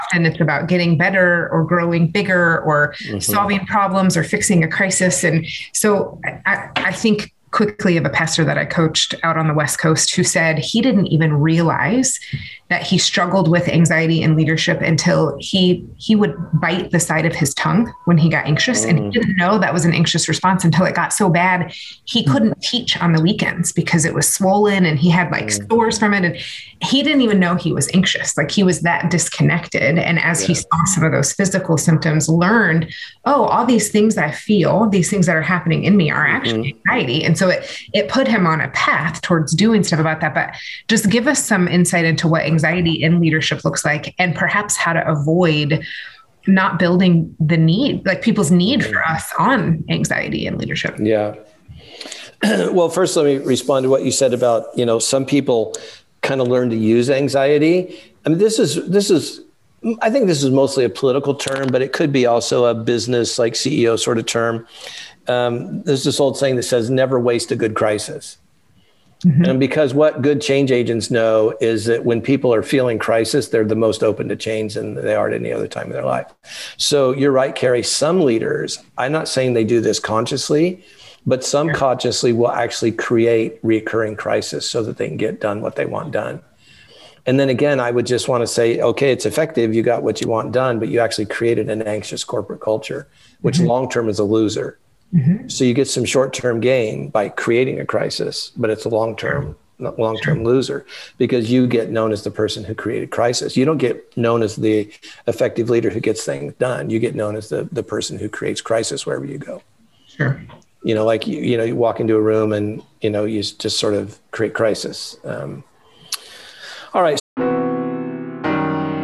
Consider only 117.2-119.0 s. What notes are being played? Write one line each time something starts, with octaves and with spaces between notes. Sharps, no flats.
C3 E3 B3 F#4
F#2 D#3 G3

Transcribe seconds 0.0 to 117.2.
often it's about getting better or growing bigger or mm-hmm. solving problems or fixing a crisis. And so I, I think quickly of a pastor that I coached out on the West Coast who said he didn't even realize that he struggled with anxiety and leadership until he he would bite the side of his tongue when he got anxious mm. and he mm. didn't know that was an anxious response until it got so bad he mm. couldn't teach on the weekends because it was swollen and he had like mm. sores from it and he didn't even know he was anxious like he was that disconnected and as yeah. he saw some of those physical symptoms learned oh all these things I feel these things that are happening in me are actually mm-hmm. anxiety and so it it put him on a path towards doing stuff about that. But just give us some insight into what anxiety in leadership looks like and perhaps how to avoid not building the need like people's need for mm-hmm. us on anxiety and leadership. Yeah. Well first let me respond to what you said about you know some people kind of learn to use anxiety. I mean this is this is i think this is mostly a political term but it could be also a business like ceo sort of term um, there's this old saying that says never waste a good crisis Mm-hmm. And because what good change agents know is that when people are feeling crisis, they're the most open to change than they are at any other time in their life. So you're right, Carrie. Some leaders, I'm not saying they do this consciously, but some sure. consciously will actually create recurring crisis so that they can get done what they want done. And then again, I would just want to say, okay, it's effective. You got what you want done, but you actually created an anxious corporate culture, which mm-hmm. long term is a loser. Mm-hmm. So you get some short term gain by creating a crisis, but it's a long term long term loser because you get known as the person who created crisis. You don't get known as the effective leader who gets things done. You get known as the, the person who creates crisis wherever you go. Sure. You know, like you, you know, you walk into a room and you know you just sort of create crisis. Um, all right.